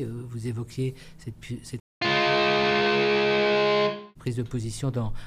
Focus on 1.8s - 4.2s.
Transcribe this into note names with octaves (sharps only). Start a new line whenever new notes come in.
G#3 F4